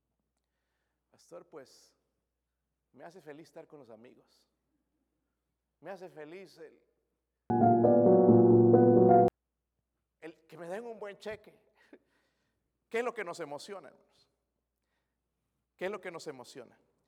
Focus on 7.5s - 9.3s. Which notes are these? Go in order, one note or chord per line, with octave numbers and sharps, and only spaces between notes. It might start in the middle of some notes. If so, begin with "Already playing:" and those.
Already playing: A#2 F#3 F#5 G#5
A#2 F5
B3 D5
F#3
A#2
A#2
B3
F#3
F5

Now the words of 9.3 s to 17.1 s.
el, que me den un buen cheque. ¿Qué es lo que nos emociona, hermanos? ¿Qué es lo que nos emociona?